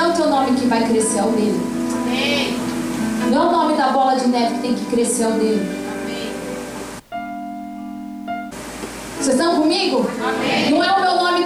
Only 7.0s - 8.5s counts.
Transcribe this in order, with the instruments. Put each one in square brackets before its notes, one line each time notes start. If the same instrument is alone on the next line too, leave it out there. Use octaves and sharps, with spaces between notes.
[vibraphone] G#3 B3 D4 [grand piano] F5
[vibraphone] G#3 B3 D4
[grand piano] F5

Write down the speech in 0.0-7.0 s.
é o teu nome que vai crescer, é o dele. Amém. Não é o nome da bola de neve que tem que crescer, é o dele. Amém.